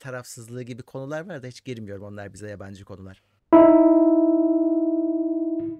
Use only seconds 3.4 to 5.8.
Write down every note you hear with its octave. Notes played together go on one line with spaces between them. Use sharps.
D#4 E4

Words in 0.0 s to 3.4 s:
tarafsızlığı gibi konular var da hiç girmiyorum. Onlar bize yabancı konular.